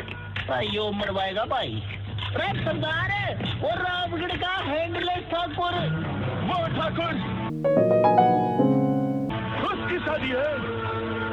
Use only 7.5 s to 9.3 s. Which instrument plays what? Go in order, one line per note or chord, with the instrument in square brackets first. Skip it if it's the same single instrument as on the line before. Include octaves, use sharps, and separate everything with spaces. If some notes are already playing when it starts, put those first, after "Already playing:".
Already playing: [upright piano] D#3 A#3
C#5
A#2 F#3 A#3 D#5
D#5
G#5
F#5
C#3 G#3 C4